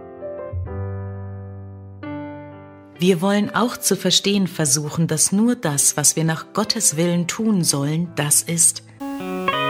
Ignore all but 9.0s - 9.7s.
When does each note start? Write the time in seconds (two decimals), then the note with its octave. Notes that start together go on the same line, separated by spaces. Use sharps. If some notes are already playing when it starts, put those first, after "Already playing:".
Already playing: C#4
9.20 F#3
9.48 C#5
9.52 C#3 B4 D#5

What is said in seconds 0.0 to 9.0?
Wir wollen auch zu verstehen versuchen, dass nur das, was wir nach Gottes Willen tun sollen, das ist,